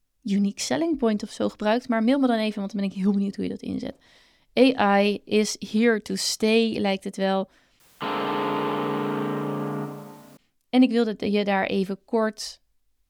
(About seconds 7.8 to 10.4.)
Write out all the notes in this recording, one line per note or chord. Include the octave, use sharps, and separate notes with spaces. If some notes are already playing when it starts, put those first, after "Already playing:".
D3 G#3 A#3 C4 D4